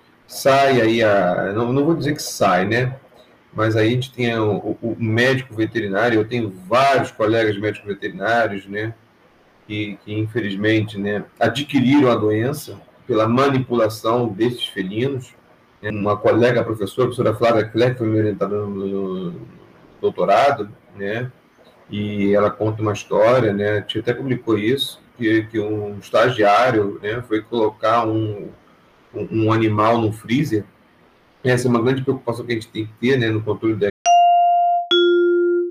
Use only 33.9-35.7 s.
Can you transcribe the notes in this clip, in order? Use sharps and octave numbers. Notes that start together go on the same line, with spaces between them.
F5
F4